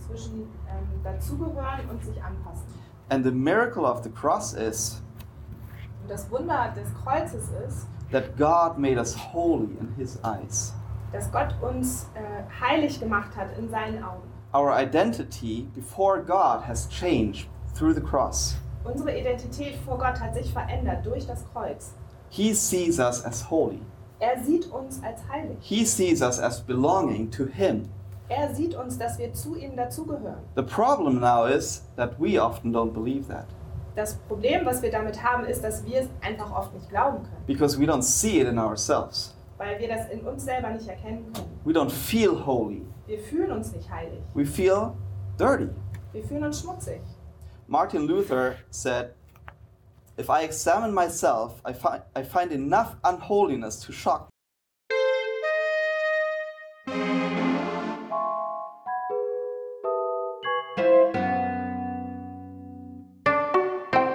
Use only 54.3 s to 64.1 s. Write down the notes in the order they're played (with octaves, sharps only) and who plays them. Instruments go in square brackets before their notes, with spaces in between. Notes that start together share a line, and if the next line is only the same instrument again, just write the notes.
[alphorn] A4 [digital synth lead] C5
[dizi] D#5
[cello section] F2 F#3 G#4 [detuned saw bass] C4 [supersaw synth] C5 D#5
[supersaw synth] A3 D4 F4
[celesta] E5 F5 G#5 C6 C#6
F#5 B5 G#6
G#4 B4
G4 A#4 B4 E5 A5 D#6
B4 G#5 C#6 G#6 C7 F#7
[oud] E4 F4 C5
F#2 B3
[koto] D4
[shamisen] F#4
[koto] C4 [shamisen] E4 G5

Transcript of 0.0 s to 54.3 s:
zwischen ähm, dazugehören und sich anpassen. And the miracle of the cross is Und das Wunder des Kreuzes ist, that God made us holy in His eyes. dass Gott uns äh, heilig gemacht hat in seinen Augen. Our identity before God has changed through the cross. Unsere Identität vor Gott hat sich verändert durch das Kreuz. He sees us as holy. Er sieht uns als heilig. He sees us as belonging to Him. Er sieht uns, dass wir zu ihm dazugehören. The problem now is that we often don't believe that Das Problem, was wir damit haben, ist, dass wir es einfach oft nicht glauben können, because we don't see it in ourselves. weil wir das in uns selber nicht erkennen können. We don't feel holy. Wir fühlen uns nicht heilig. We feel dirty. Wir fühlen uns schmutzig. Martin Luther said, If I examine myself, I, fi- I find enough unholiness to shock